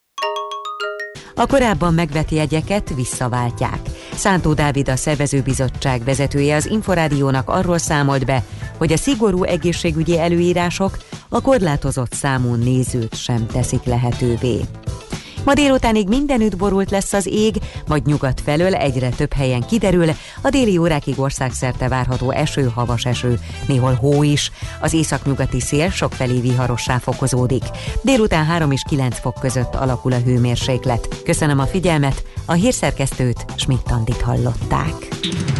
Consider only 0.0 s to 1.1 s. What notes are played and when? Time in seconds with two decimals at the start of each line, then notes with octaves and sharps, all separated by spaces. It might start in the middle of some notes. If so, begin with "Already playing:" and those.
0.18 C#6
0.22 G#4 D#5 A#5
0.36 C#6
0.51 C#6
0.65 D#6
0.80 G#4 F6
0.83 D#5
1.00 A#6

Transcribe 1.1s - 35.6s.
A korábban megvett jegyeket visszaváltják. Szántó Dávid a szervezőbizottság vezetője az Inforádiónak arról számolt be, hogy a szigorú egészségügyi előírások a korlátozott számú nézőt sem teszik lehetővé. Ma délutánig mindenütt borult lesz az ég, majd nyugat felől egyre több helyen kiderül, a déli órákig országszerte várható eső, havas eső, néhol hó is. Az északnyugati szél sokfelé viharossá fokozódik. Délután 3 és 9 fok között alakul a hőmérséklet. Köszönöm a figyelmet, a hírszerkesztőt Schmidt-Tandit hallották.